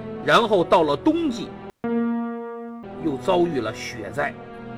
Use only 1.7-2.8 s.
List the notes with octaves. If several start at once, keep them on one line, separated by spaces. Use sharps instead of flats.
A#3